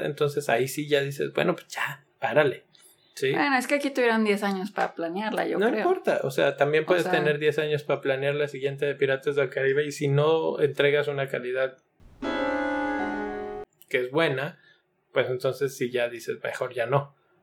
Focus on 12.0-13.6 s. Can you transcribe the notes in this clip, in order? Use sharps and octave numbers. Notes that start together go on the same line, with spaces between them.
C#4 D4 E4 G#4 C5
G#3 F#4